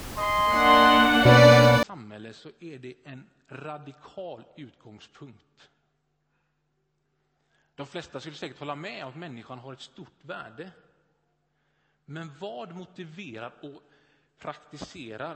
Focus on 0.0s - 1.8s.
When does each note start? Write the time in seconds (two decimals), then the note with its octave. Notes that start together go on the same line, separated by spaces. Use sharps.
0.18 D#5 G#5 C6
0.52 A#3 D4 F#5
1.25 B2 C#4 B4 D5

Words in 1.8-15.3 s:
samhälle så är det en radikal utgångspunkt. De flesta skulle säkert hålla med om att människan har ett stort värde. Men vad motiverar och praktiserar